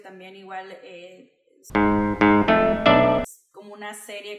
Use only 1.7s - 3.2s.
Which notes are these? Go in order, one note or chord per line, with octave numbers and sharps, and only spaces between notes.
G#2
G#2
F2 A3
B1 D4 D5 E5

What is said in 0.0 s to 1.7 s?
también igual eh,